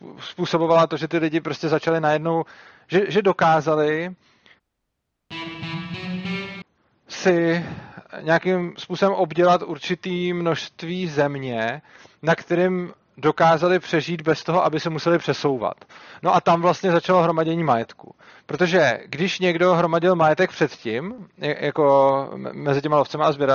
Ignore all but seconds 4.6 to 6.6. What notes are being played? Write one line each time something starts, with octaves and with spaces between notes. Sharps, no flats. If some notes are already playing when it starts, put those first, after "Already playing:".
E3
E3
F#3
G3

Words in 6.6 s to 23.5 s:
si nějakým způsobem obdělat určitý množství země, na kterým dokázali přežít bez toho, aby se museli přesouvat. No a tam vlastně začalo hromadění majetku. Protože když někdo hromadil majetek předtím, jako mezi těma lovcema a